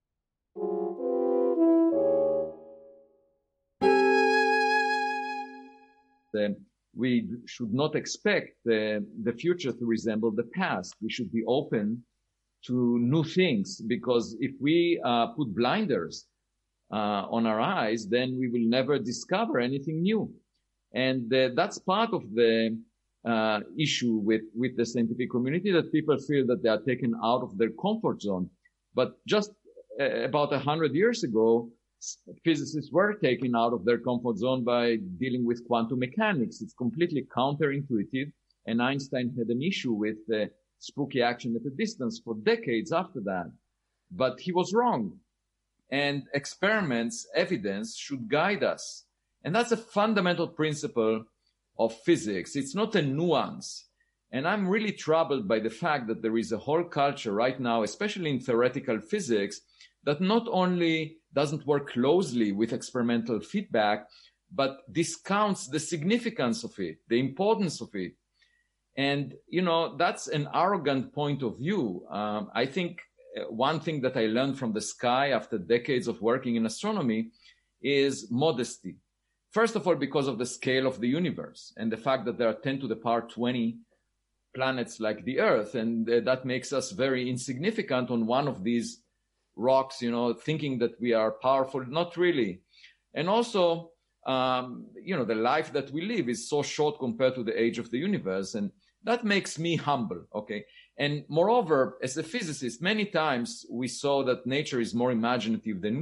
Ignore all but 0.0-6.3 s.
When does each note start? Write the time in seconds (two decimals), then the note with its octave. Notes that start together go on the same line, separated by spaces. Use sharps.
0.57 F#3 G3 F4 F#4 G#4
0.99 C4 F4 G4 B4
1.56 E4
1.93 D#2 G4 G#4 C#5
3.81 C4 G4 A4 G#5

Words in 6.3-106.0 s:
Uh, we should not expect the future to resemble the past. We should be open to new things because if we uh, put blinders uh, on our eyes, then we will never discover anything new. And that's part of the uh, issue with, with the scientific community that people feel that they are taken out of their comfort zone. But just uh, Uh, about a hundred years ago, physicists were taken out of their comfort zone by dealing with quantum mechanics. It's completely counterintuitive. And Einstein had an issue with the spooky action at a distance for decades after that. But he was wrong. And experiments, evidence should guide us. And that's a fundamental principle of physics. It's not a nuance. And I'm really troubled by the fact that there is a whole culture right now, especially in theoretical physics, that not only doesn't work closely with experimental feedback, but discounts the significance of it, the importance of it. And, you know, that's an arrogant point of view. Um, I think uh, one thing that I learned from the sky after decades of working in astronomy is modesty. First of all, because of the scale of the universe and the fact that there are 10 to the power 20 planets like the Earth. And uh, that makes us very insignificant on one of these rocks, you know, thinking that we are powerful. Not really. And also, um, you know, the life that we live is so short compared to the age of the universe. And that makes me humble. Okay. And moreover, as a physicist, many times we saw that nature is more imaginative than